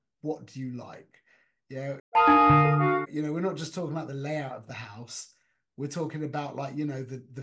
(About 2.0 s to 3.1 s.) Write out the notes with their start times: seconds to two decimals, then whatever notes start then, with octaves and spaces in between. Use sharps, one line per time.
2.15 A#4 F5 A5 B5 D#6
2.27 D4
2.50 D3
2.65 A4
2.79 F#4 F5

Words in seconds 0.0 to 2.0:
what do you like? Yeah,